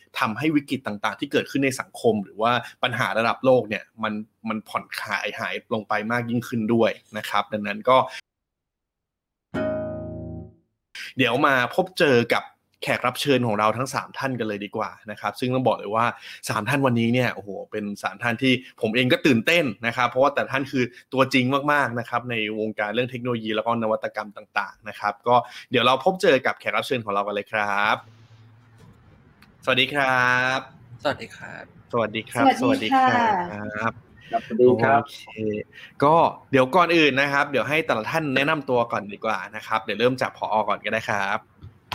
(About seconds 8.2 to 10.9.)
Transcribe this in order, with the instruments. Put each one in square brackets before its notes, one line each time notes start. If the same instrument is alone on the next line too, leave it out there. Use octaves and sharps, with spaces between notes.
[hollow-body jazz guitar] E2 A2 C#4 F#4 D#5